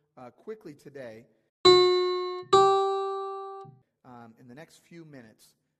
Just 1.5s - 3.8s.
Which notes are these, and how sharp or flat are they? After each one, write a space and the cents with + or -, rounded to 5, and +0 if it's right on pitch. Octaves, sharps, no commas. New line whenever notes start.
F#4 -40
G4 -10